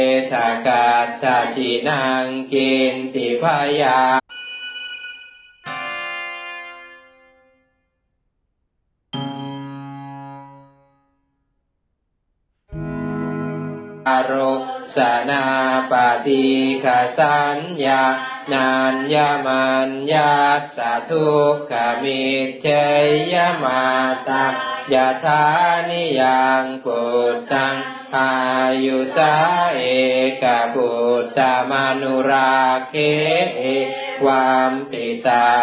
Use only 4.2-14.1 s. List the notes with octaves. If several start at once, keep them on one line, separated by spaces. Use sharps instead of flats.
F#6 D#7
C4 F4 D5 F#5
C#3 G7
G#2 D#3 G#3 B3 E4